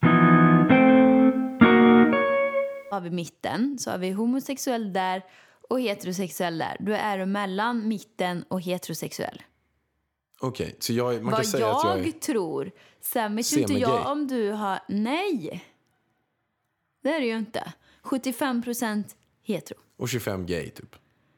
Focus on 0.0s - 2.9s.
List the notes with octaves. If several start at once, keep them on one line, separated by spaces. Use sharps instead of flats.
E3 F3 B3 C#4 D#4 E4
A3 C4 C5 G5
A#3 D#4 E4 F#4 A#4
C#5